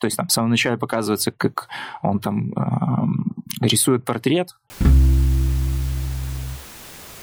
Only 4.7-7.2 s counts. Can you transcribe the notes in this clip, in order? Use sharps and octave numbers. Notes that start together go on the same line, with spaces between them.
C2 E4